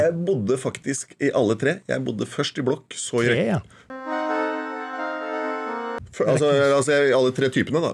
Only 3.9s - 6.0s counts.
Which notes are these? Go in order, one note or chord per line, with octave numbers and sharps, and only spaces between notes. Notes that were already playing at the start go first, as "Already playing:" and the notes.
Already playing: C4
D#4
F#5
A4 F#5
C4
C4
F#5
D#4 F5
A4
F#5
C4
A#3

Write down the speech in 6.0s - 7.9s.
Altså, altså alle tre typene, da.